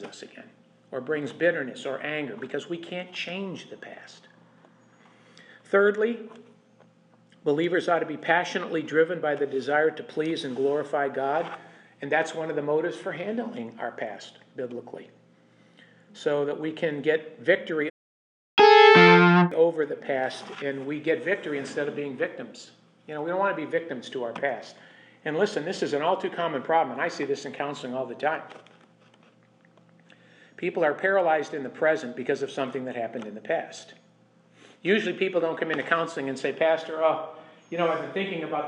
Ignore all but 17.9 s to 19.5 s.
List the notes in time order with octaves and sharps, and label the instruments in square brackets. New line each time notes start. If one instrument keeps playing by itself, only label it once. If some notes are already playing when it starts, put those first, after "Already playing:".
[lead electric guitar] G#4 [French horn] A4
[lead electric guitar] F3